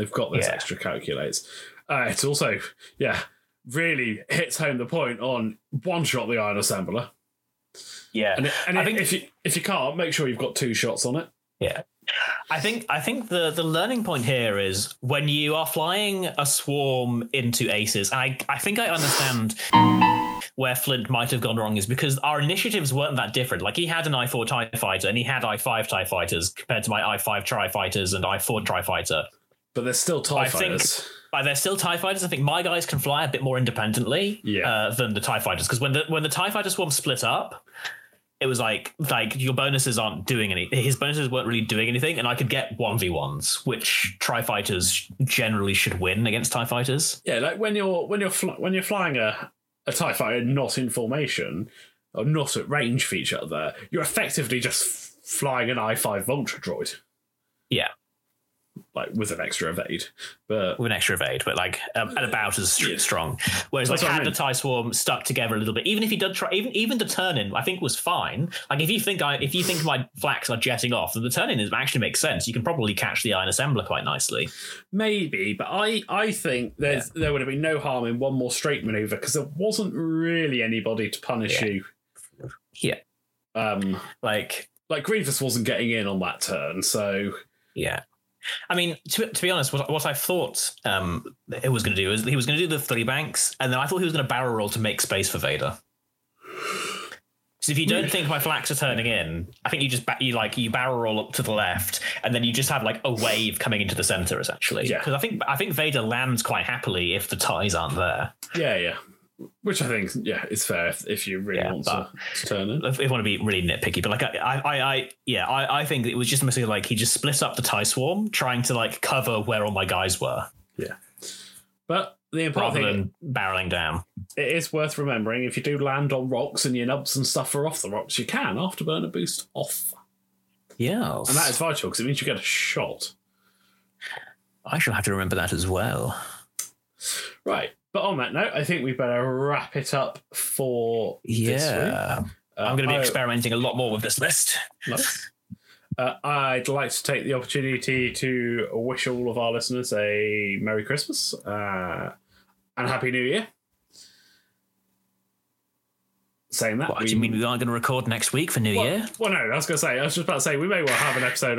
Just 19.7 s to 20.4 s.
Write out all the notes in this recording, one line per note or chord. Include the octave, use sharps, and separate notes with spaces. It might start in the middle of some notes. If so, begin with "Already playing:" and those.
A#2 F#3 B3 D#4 A#5 C6
A5 B5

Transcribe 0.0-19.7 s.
they've got this Yeah. extra calculates. Uh, it's also, yeah, really hits home the point on one shot the iron assembler, Yeah, and, and I think if you if you can't, make sure you've got two shots on it. Yeah. I think I think the the learning point here is when you are flying a swarm into aces. And I I think I understand